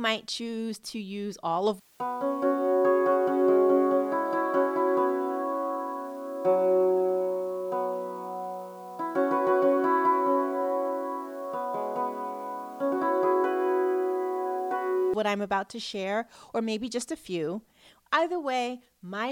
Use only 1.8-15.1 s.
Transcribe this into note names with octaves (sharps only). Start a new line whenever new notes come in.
B3
C#4
C#4 F#4
G#4 C#5
C#4 F#4
C#4 F#4
G#3
C#4
C#4
E4
E4
C#4 F#4
E4
B3
F#3
B3
E4
C#4 F#4
F#4 B4
F#4 B4
C#4 F#4
E4
E4
C#4
B3
G#3
B3
C#4
F#4
E4
E4 G#4
F#4 B4
F#4 B4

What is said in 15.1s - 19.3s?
what I'm about to share, or maybe just a few. Either way, my